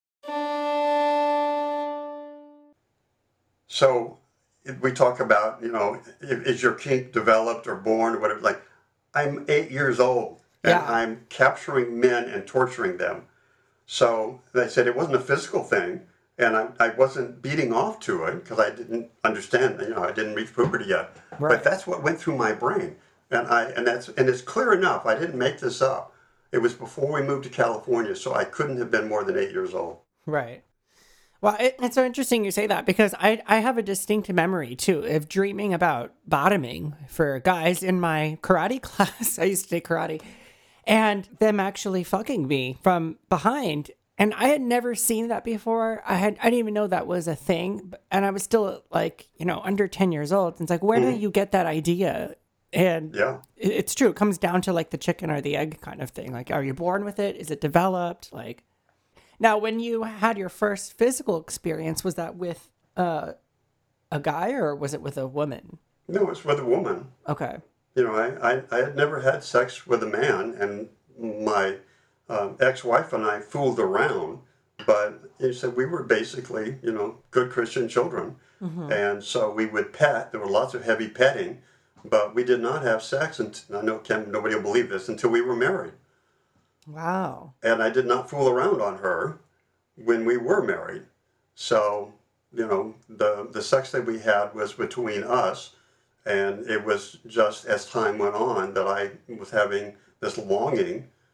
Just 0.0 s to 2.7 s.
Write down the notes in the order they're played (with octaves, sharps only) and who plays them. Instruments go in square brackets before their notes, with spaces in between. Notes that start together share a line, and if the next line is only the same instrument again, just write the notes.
[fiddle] D4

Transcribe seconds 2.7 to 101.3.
So we talk about, you know, is your kink developed or born or whatever? Like, I'm eight years old, and yeah. I'm capturing men and torturing them so they said it wasn't a physical thing, and I, I wasn't beating off to it because I didn't understand. You know, I didn't reach puberty yet. Right. But that's what went through my brain, and I and that's and it's clear enough. I didn't make this up. It was before we moved to California, so I couldn't have been more than eight years old. Right. Well, it, it's so interesting you say that because I I have a distinct memory too of dreaming about bottoming for guys in my karate class. I used to take karate and them actually fucking me from behind. And I had never seen that before. I had I didn't even know that was a thing. And I was still like, you know, under 10 years old. And it's like, where mm. do you get that idea? And yeah. it's true. It comes down to like the chicken or the egg kind of thing. Like, are you born with it? Is it developed? Like, now, when you had your first physical experience, was that with uh, a guy or was it with a woman? No, it was with a woman. Okay you know, I, I, I, had never had sex with a man, and my um, ex-wife and I fooled around, but he said we were basically, you know, good Christian children, mm-hmm. and so we would pet. There were lots of heavy petting, but we did not have sex, and I know Kim, nobody will believe this until we were married. Wow! And I did not fool around on her when we were married, so you know, the the sex that we had was between us and it was just as time went on that I was having this longing